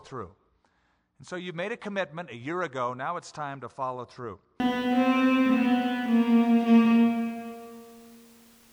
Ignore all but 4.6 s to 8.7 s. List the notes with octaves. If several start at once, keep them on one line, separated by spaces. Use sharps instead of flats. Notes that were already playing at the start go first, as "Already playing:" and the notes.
Already playing: B3
C4
B3
A#3
A#3